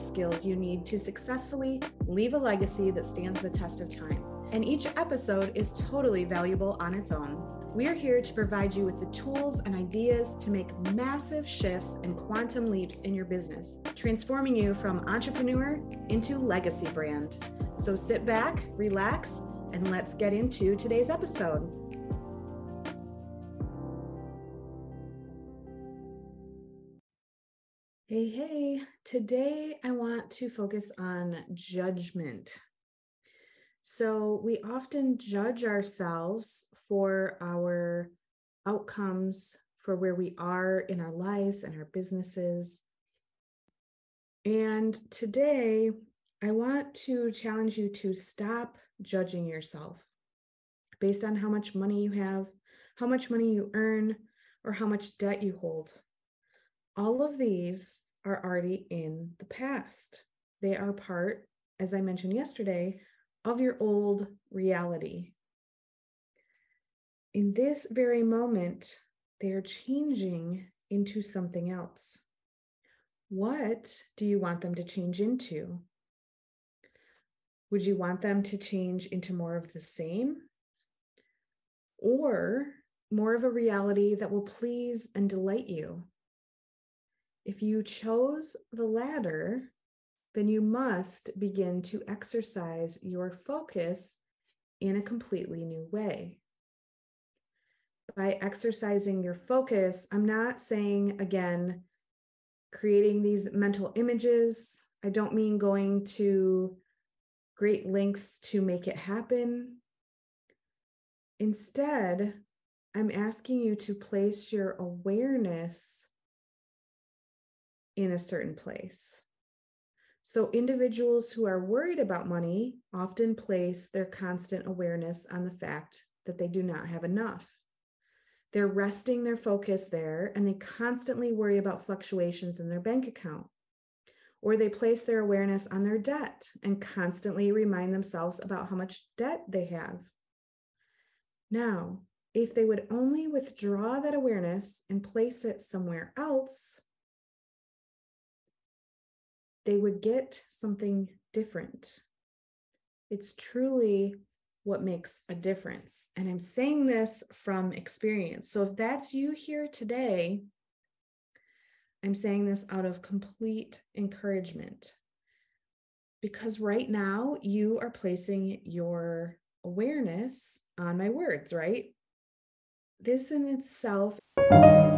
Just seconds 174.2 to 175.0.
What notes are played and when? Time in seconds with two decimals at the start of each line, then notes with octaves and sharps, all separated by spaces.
174.37 C#5
174.50 G2 D#3 F5
174.63 D#5